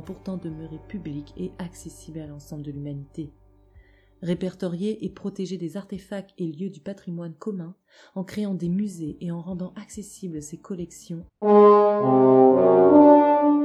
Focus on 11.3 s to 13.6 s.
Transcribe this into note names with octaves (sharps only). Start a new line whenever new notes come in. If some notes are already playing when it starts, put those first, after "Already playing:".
G#3
C3
F#2
D4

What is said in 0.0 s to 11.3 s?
pourtant demeurer publique et accessible à l'ensemble de l'humanité. Répertorier et protéger des artefacts et lieux du patrimoine commun en créant des musées et en rendant accessibles ces collections